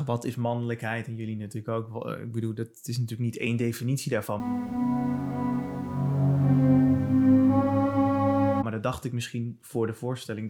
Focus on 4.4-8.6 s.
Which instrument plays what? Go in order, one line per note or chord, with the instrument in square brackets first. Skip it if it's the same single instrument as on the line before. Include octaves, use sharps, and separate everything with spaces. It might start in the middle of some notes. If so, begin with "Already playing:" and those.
Already playing: [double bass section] G#2 B3
F#2 C#3 B3
B3
F#2 C#3
C4
G#2 C4
C#4
G#2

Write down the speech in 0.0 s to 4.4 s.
Wat is mannelijkheid? En jullie natuurlijk ook. Wel, Ik bedoel, dat is natuurlijk niet één definitie daarvan.